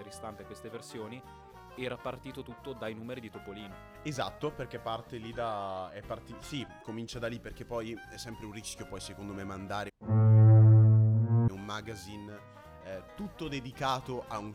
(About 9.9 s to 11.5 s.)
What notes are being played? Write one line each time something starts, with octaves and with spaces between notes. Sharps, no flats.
A2
A#2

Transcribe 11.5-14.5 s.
un magazine eh, tutto dedicato a un